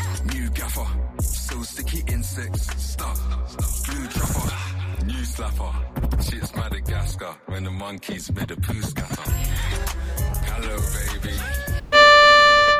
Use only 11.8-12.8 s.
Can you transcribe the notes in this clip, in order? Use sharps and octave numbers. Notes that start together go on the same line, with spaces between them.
D5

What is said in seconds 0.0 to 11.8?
new gaffer, so sticky insects, stuff, glue dropper. New slapper. Shit's Madagascar when the monkeys made a poo scatter. Hello, baby.